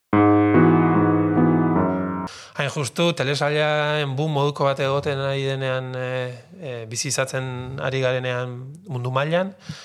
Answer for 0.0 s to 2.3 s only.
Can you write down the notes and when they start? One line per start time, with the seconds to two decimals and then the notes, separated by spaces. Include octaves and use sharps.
0.13 G#2
0.54 E3 B3 F#4
0.95 G#2
1.36 E3 B3 F#4
1.76 F#2